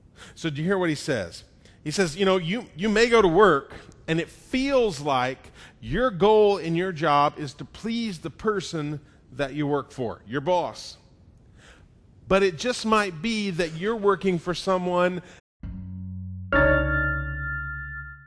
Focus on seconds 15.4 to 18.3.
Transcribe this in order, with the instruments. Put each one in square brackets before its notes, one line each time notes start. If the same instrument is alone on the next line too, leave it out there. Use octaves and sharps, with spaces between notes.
[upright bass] F#2
[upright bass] C2 C#3 [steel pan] D4 D#4 C#5 [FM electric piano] F6 A6